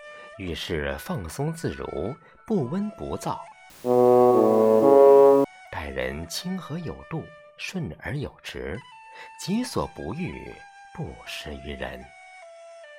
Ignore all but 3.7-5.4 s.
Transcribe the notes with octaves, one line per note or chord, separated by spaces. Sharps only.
B2
A2
C#3